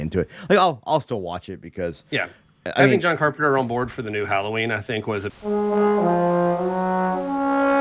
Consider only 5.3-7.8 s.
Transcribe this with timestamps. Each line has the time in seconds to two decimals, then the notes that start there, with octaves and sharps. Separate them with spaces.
5.43 G#3
5.71 G#3
6.00 F3
6.56 F#3
7.13 C#4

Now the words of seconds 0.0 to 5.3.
into it. Like, I'll I'll still watch it because Yeah. I Having mean- John Carpenter on board for the new Halloween, I think, was a